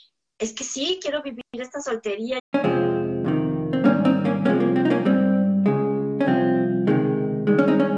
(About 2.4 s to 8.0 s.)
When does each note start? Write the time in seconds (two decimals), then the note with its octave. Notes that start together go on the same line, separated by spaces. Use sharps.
2.54 C#4
2.64 F2 C3 F3 G#3 C4
3.24 F2 C3 D#3
3.73 C4
3.84 G#2 D#3 G3 A#3 C#4
4.05 C4 D#4
4.25 A#3 C#4
4.45 C2 C3 F3 G#3 A#3 C#4
4.60 A#3
4.76 C4
4.85 D#4
4.90 A#3 C#4
5.05 G#2 G3 C4
5.66 C#2 C#3 G#3
6.21 C#4
6.26 C2 C3 F3 C4
6.87 C#2 C3 D#3 G#3
7.47 G2 D#3 G#3
7.59 C#4
7.68 C4 D#4
7.80 C#4